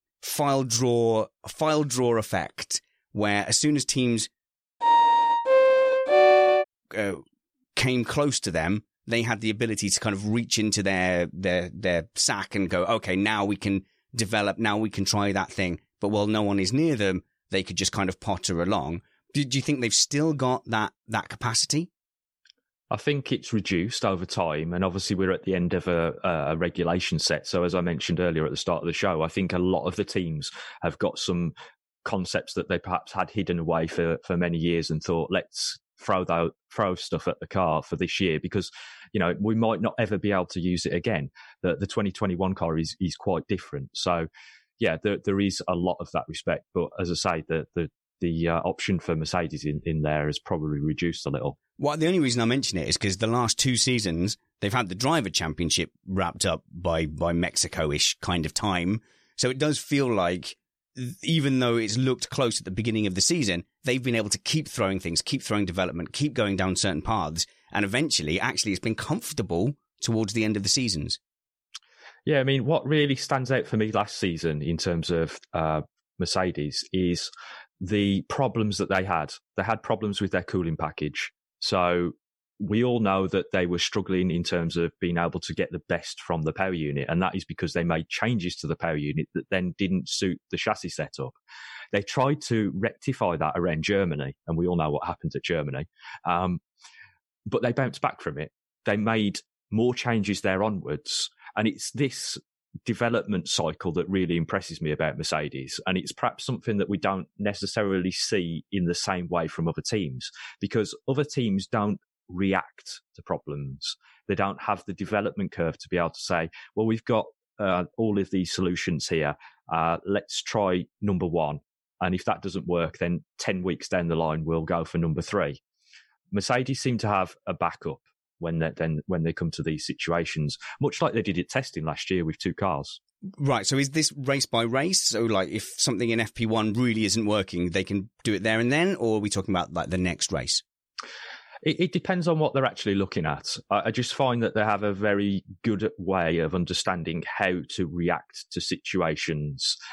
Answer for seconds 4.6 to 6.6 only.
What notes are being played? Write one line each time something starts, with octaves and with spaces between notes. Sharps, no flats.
A#5
C5
F#4 D5